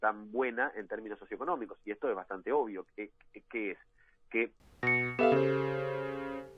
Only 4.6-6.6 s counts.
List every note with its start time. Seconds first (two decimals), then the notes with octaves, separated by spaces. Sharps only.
4.83 B2 A#6 C#7
5.19 B3 G4 A4 E5 F5
5.32 C#3 C5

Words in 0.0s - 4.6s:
tan buena en términos socioeconómicos. Y esto es bastante obvio. ¿Qué, qué es? Que